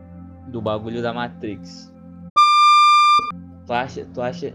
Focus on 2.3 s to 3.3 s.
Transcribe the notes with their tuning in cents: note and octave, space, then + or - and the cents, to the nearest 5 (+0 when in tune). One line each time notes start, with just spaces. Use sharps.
D6 +25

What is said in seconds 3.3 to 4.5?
Tu acha, tu acha.